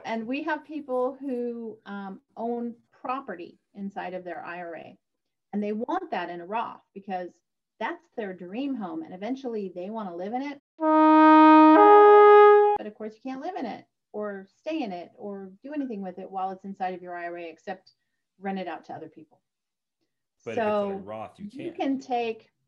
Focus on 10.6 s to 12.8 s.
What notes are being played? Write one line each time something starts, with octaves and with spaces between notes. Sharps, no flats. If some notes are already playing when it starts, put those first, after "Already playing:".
D#4
G#4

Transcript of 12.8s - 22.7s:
But of course, you can't live in it or stay in it or do anything with it while it's inside of your IRA except rent it out to other people. But so if it's a Roth, you can. You can take